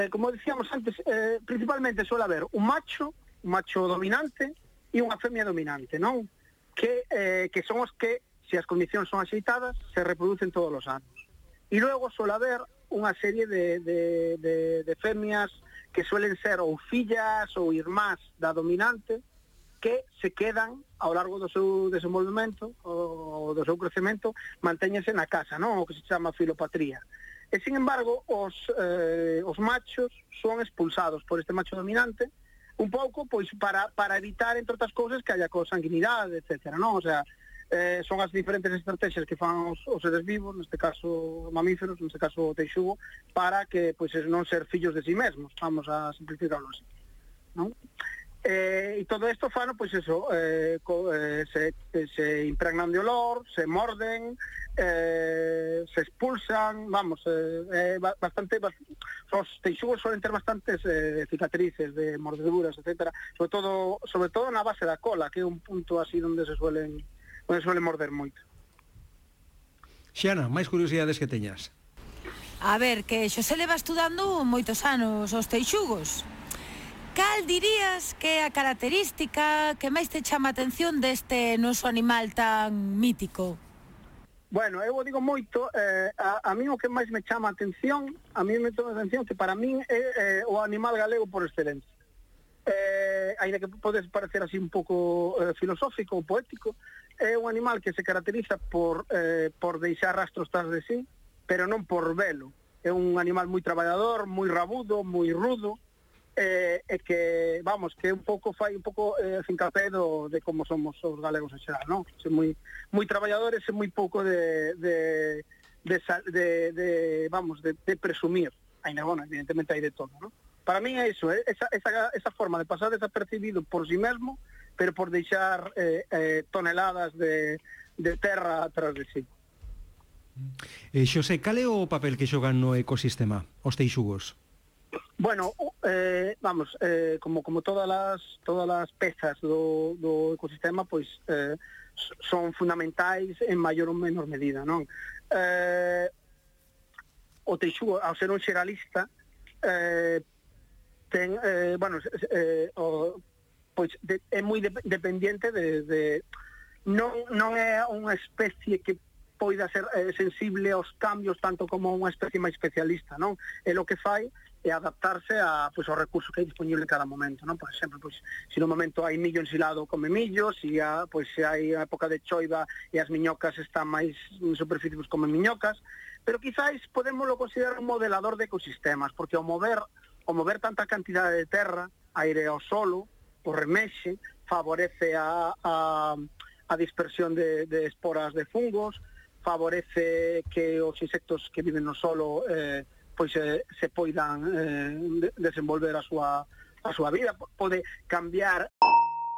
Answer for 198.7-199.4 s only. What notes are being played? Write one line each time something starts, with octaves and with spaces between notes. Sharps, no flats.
A#5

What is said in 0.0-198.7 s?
eh, como decíamos antes, eh, principalmente suele haber un macho, un macho dominante e unha femia dominante, non? Que, eh, que son os que, se as condicións son axeitadas, se reproducen todos os anos. E logo suele haber unha serie de, de, de, de femias que suelen ser ou fillas ou irmás da dominante que se quedan ao largo do seu desenvolvemento ou do seu crecemento mantéñense na casa, non? O que se chama filopatría. E, sin embargo, os, eh, os machos son expulsados por este macho dominante un pouco pois para, para evitar, entre outras cousas, que haya consanguinidade, etc. Non? O sea, eh, son as diferentes estrategias que fan os, os seres vivos, neste caso mamíferos, neste caso o teixugo, para que pois non ser fillos de si sí mesmos, vamos a simplificarlo así. Non? Eh, e todo isto fano, pois eso, eh, co, eh, se, eh, se impregnan de olor, se morden, eh, se expulsan, vamos, eh, eh, bastante, bastante, os teixugos suelen ter bastantes eh, cicatrices de mordeduras, etcétera, sobre todo sobre todo na base da cola, que é un punto así onde se suelen onde suele morder moito. Xana, máis curiosidades que teñas. A ver, que Xosé leva estudando moitos anos os teixugos. Cal dirías que é a característica que máis te chama a atención deste noso animal tan mítico? Bueno, eu digo moito, eh, a, a mí o que máis me chama a atención, a mí me chama a atención que para min é eh, o animal galego por excelencia. Eh, ainda que podes parecer así un pouco eh, filosófico ou poético, é un animal que se caracteriza por, eh, por deixar rastros tras de sí, pero non por velo. É un animal moi traballador, moi rabudo, moi rudo, eh, e que, vamos, que un pouco fai un pouco eh, fincapé do, de como somos os galegos en xeral, non? Se moi, moi traballadores e moi pouco de, de, de, de, de vamos, de, de presumir. Ainda, bueno, evidentemente hai de todo, non? Para mí é iso, eh? esa, esa, esa forma de pasar desapercibido por sí mesmo, pero por deixar eh, eh, toneladas de, de terra atrás de si. Sí. Eh, Xosé, cal é o papel que xogan no ecosistema os teixugos? Bueno, eh, vamos, eh, como, como todas as todas as pezas do, do ecosistema, pois eh, son fundamentais en maior ou menor medida, non? Eh, o teixugo, ao ser un xeralista, eh, ten, eh, bueno, eh, o, pois de, é moi de, dependiente de, de non, non é unha especie que poida ser eh, sensible aos cambios tanto como unha especie máis especialista, non? É lo que fai é adaptarse a pois, aos recursos que hai disponible cada momento, non? Por exemplo, pois, se no momento hai millo ensilado, come millo, se, a, pois, se hai a época de choiva e as miñocas están máis en superficie, pois, come miñocas, pero quizáis podemoslo considerar un modelador de ecosistemas, porque ao mover, ao mover tanta cantidade de terra, aire ao solo, o remexe, favorece a, a, a dispersión de, de esporas de fungos, favorece que os insectos que viven no solo eh, pois eh, se poidan eh, desenvolver a súa a súa vida, pode cambiar